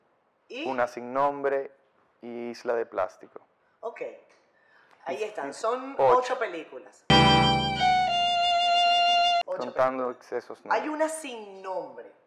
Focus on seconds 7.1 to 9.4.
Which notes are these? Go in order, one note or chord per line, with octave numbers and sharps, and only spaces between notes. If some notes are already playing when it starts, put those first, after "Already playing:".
Already playing: D2 C#3 E3 G3 G5
F#5
F5